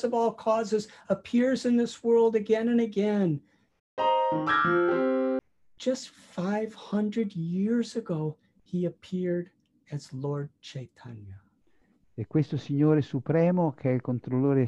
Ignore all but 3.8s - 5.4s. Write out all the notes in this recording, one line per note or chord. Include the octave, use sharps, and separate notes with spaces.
C5 D#5 A#5
D#3
D6 E6 F6 G6 G#6 A#6
F3
C4 G4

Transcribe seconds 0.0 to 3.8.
of all causes, appears in this world again and again.